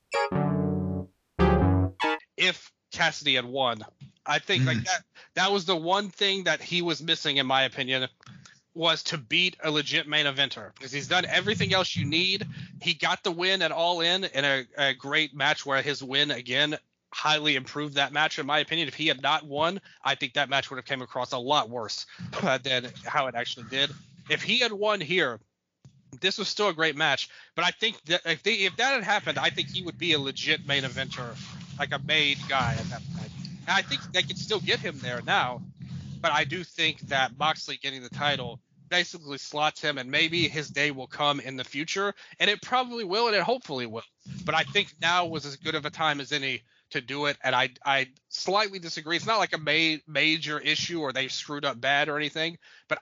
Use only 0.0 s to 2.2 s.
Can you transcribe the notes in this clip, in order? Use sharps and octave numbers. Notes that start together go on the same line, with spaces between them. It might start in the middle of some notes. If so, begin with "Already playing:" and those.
G#4 A#4 C#5 D7 E7
F#2 D3
D2 F3 F#3 G4 G#4
F#2 E3
D#4 A#4 G#5 A5 B5 C#6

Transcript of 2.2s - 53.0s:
if Cassidy had won. I think like hmm. that that was the one thing that he was missing in my opinion was to beat a legit main eventer because he's done everything else you need. He got the win at All In in a, a great match where his win again highly improved that match in my opinion. If he had not won, I think that match would have came across a lot worse uh, than how it actually did. If he had won here, this was still a great match. But I think that if, they, if that had happened, I think he would be a legit main eventer, like a made guy at that point. And I think they could still get him there now. But I do think that Moxley getting the title basically slots him, and maybe his day will come in the future, and it probably will, and it hopefully will. But I think now was as good of a time as any to do it, and I I slightly disagree. It's not like a ma- major issue or they screwed up bad or anything, but